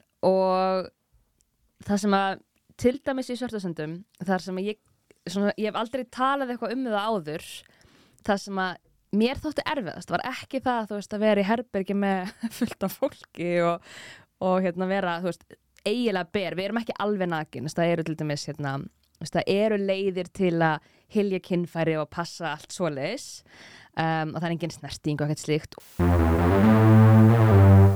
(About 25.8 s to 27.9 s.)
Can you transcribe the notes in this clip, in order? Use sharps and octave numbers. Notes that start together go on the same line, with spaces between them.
F2
E2
F2
G2
A2
A#2
A2
G2